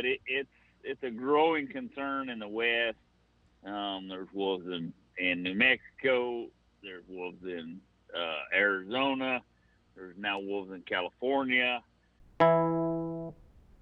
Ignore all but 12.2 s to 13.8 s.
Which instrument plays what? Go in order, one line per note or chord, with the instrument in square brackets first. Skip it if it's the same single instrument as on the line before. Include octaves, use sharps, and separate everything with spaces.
[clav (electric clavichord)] E3 E4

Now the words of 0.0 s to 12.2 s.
it, it's it's a growing concern in the West. Um, there's wolves in in New Mexico. There's wolves in uh, Arizona. There's now wolves in California,